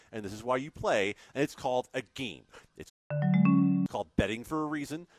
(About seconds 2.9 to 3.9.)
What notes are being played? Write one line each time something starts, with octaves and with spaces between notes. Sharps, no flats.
D3
F#3
G#3
C#4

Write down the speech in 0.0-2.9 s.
and this is why you play, and it's called a game. It's